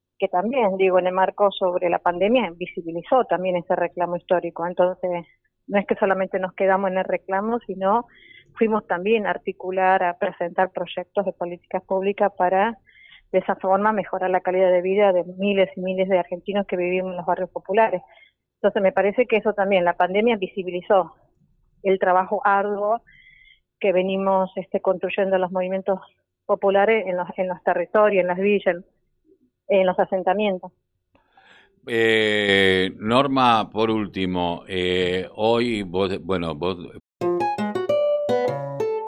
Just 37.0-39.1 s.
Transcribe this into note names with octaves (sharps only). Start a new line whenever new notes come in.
F3
G#5
G#3
F#4
D5
B3
C#3
A4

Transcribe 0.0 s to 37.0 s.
que también, digo, en el marco sobre la pandemia visibilizó también ese reclamo histórico. Entonces, no es que solamente nos quedamos en el reclamo, sino fuimos también a articular, a presentar proyectos de políticas públicas para de esa forma mejorar la calidad de vida de miles y miles de argentinos que vivimos en los barrios populares. Entonces me parece que eso también, la pandemia visibilizó el trabajo arduo que venimos este, construyendo los movimientos populares en los, en los territorios, en las villas, en, los asentamientos. Eh, Norma, por último, eh, hoy vos, bueno, vos